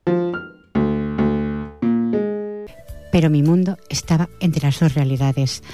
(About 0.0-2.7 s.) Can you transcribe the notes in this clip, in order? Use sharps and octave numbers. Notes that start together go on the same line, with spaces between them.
F3
F6
D2
D2
A#2
G#3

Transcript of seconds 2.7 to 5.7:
pero mi mundo estaba entre las dos realidades.